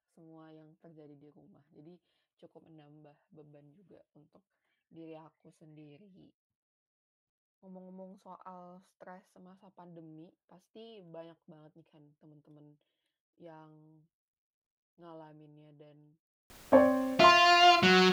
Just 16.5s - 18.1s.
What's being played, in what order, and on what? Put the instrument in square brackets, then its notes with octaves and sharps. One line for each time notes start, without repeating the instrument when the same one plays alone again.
[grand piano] C4 C#5 D5
[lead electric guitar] F4 [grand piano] E5 C6
[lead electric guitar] F#3